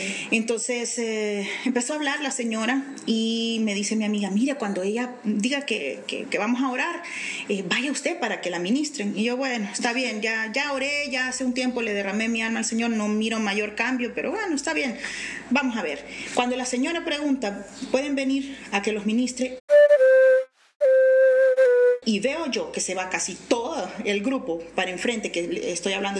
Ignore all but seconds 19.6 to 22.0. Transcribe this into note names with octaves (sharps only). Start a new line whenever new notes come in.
D5
D5
C5
D5
C5
C5
B4